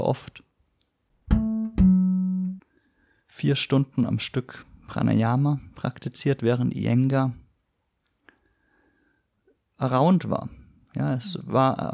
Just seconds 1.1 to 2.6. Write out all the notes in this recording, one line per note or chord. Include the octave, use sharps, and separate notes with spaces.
A3
F#3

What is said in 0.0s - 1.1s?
oft